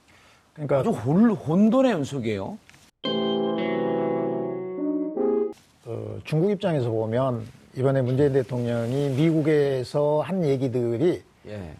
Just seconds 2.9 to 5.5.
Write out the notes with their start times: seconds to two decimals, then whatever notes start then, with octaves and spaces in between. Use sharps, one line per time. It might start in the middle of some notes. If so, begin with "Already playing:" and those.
3.05 C2 E3 A3 C#4 G4 C5
3.58 C3 F#3
4.78 D4 D#4
5.16 A#3 C4 E4 G4 G#4